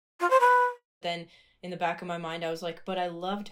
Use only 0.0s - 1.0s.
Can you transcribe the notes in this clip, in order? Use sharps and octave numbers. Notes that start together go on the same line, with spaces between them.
F4
C5
B4